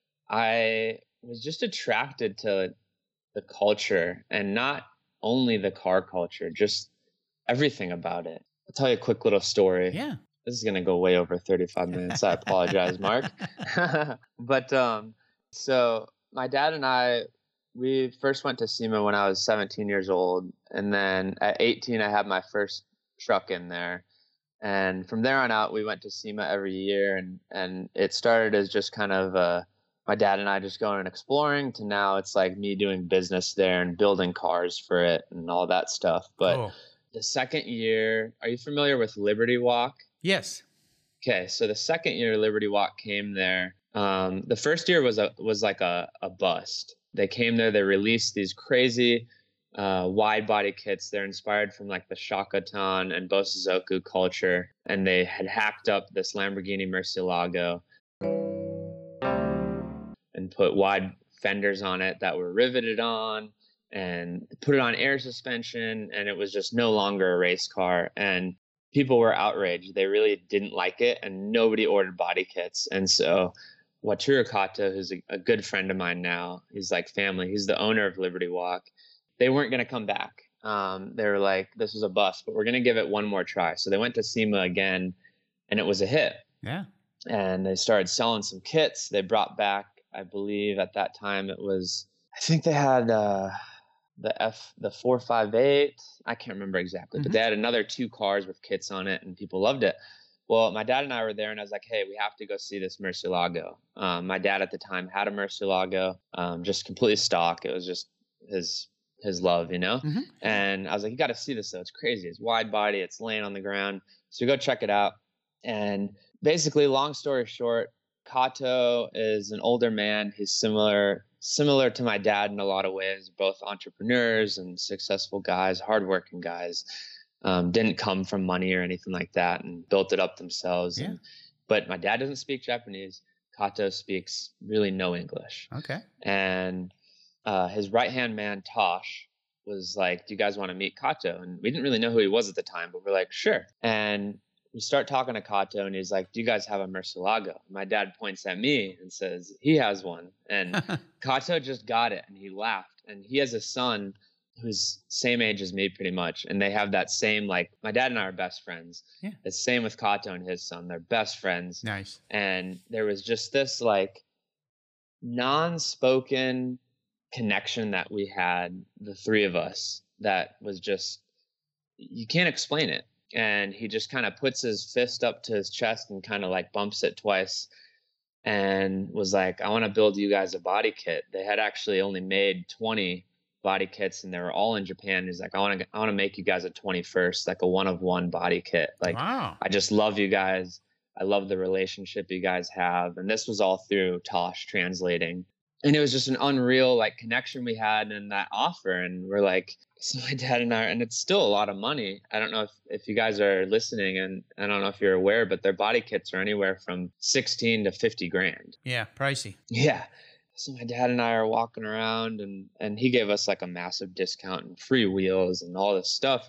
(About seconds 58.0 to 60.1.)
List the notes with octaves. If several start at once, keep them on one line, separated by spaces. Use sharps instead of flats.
G2 E3 B4 C#5
D2 C3 F#3 G3 C4 E4